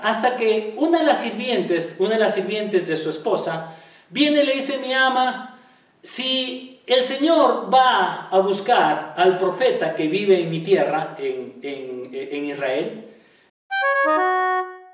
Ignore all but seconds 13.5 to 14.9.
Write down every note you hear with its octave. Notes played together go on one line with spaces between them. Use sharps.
G5
C#5
C#5
D#4
F#4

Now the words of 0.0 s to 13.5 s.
Hasta que una de las sirvientes, una de las sirvientes de su esposa, viene y le dice, mi ama, si el Señor va a buscar al profeta que vive en mi tierra, en, Israel,